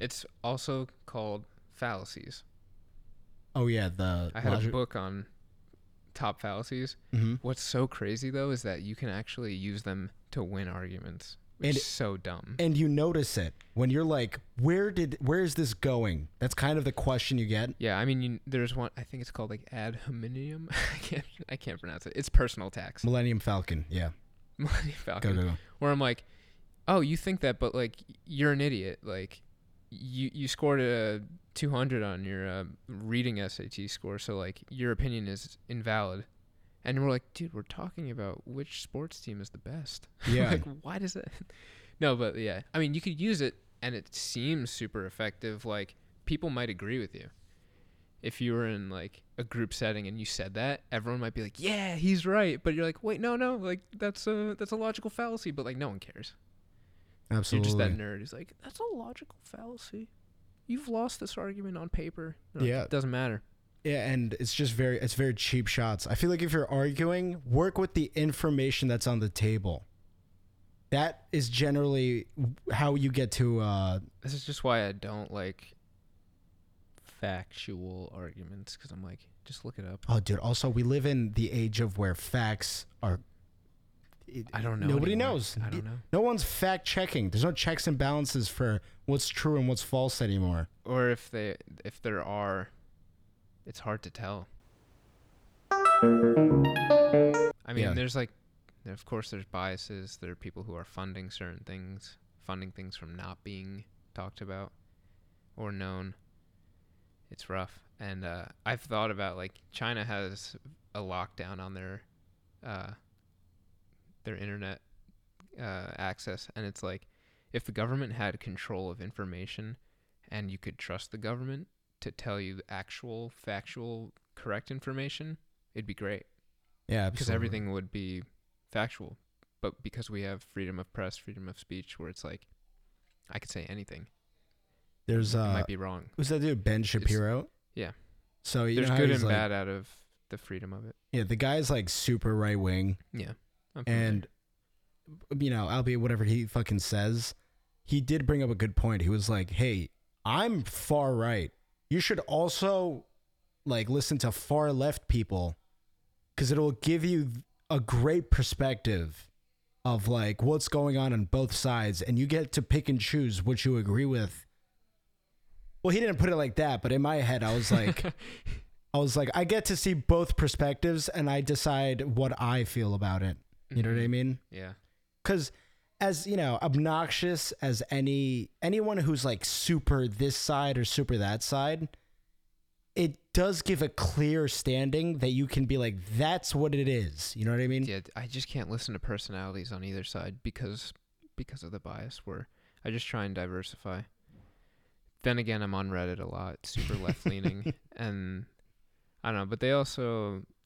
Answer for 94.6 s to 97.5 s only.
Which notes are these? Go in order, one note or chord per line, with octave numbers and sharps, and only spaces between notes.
G4
E5
A#2
A#2
D#3
C#2
A#5
G#5
D4
D3
A#4